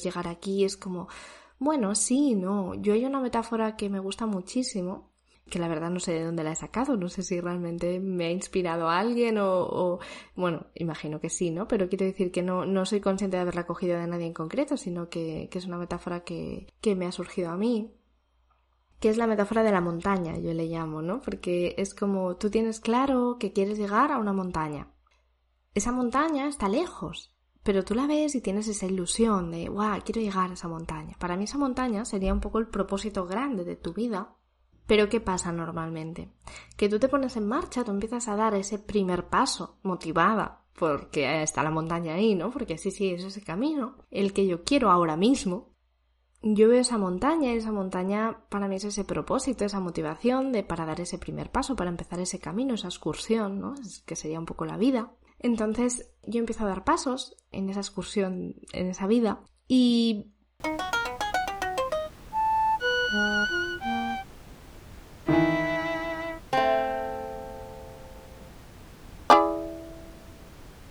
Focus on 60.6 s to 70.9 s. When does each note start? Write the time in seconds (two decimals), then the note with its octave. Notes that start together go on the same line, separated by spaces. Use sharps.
60.64 D#4
60.79 F#4
60.93 A#4
61.05 B3
61.21 G#4
61.34 F#5
61.48 G4
61.62 F#4
61.78 C5
61.92 D#5
62.33 A5
62.82 B4 F#6
63.11 G#3
63.50 F4
63.83 A#3 G5
65.28 D#3 E3 E4
66.53 A3 C4
69.30 E4 G#4 D5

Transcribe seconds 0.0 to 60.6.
llegar aquí. Es como, bueno, sí, no. Yo hay una metáfora que me gusta muchísimo, que la verdad no sé de dónde la he sacado, no sé si realmente me ha inspirado a alguien o, bueno, imagino que sí, ¿no? Pero quiero decir que no, no soy consciente de haberla cogido de nadie en concreto, sino que, que es una metáfora que, que me ha surgido a mí, que es la metáfora de la montaña, yo le llamo, ¿no? Porque es como tú tienes claro que quieres llegar a una montaña. Esa montaña está lejos, pero tú la ves y tienes esa ilusión de, guau, quiero llegar a esa montaña. Para mí esa montaña sería un poco el propósito grande de tu vida pero ¿qué pasa normalmente? Que tú te pones en marcha, tú empiezas a dar ese primer paso, motivada, porque está la montaña ahí, ¿no? Porque sí, sí, es ese camino, el que yo quiero ahora mismo. Yo veo esa montaña y esa montaña para mí es ese propósito, esa motivación de para dar ese primer paso, para empezar ese camino, esa excursión, ¿no? Que sería un poco la vida. Entonces yo empiezo a dar pasos en esa excursión, en esa vida y